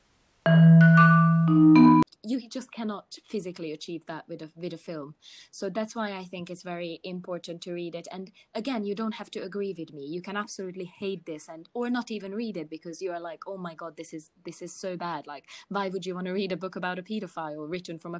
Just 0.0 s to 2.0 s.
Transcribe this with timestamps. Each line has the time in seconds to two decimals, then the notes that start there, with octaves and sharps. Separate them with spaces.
0.46 E3
0.81 F#6
0.97 D6
1.48 D#4
1.76 B3